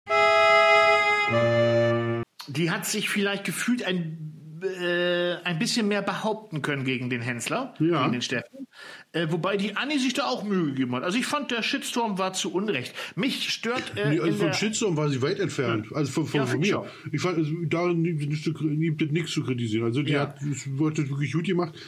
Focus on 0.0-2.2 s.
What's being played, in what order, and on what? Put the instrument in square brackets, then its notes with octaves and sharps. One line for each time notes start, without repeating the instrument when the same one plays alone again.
[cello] G#4 [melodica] E5
[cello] A#2 [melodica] D5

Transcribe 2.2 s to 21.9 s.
die hat sich vielleicht gefühlt ein, äh, ein bisschen mehr behaupten können gegen den Hensler, ja. gegen den Steffen. Äh, wobei die Anni sich da auch Mühe gegeben hat. Also ich fand, der Shitstorm war zu Unrecht. Mich stört. Äh, nee, also vom Shitstorm war sie weit entfernt. Also von, von, Ja, von mir. Ich fand, also, da gibt es nichts zu kritisieren. Also die Ja. hat wird das wirklich gut gemacht,